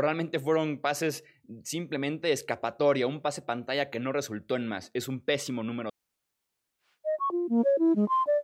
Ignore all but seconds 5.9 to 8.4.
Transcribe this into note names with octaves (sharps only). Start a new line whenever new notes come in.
D#5
C#6
F4
A#3
C#5
E4
G#3
C6
D5